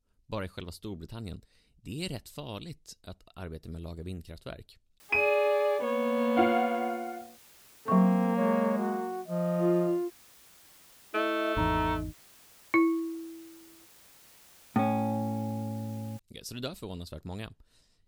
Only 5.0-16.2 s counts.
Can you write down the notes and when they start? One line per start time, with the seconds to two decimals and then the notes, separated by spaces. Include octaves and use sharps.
5.12 G#4 D5 D#7
5.82 A#3 B3 C#5
6.37 F4 F5 F#5
7.88 F#3 A#3 C4 C#6
8.37 G#3 C#5
8.78 F#4
9.28 F3 D#5
9.60 F4
11.14 A3 E4 D#5
11.57 G#1 E2 D#4 A#5
12.74 E4
14.76 A2 C#4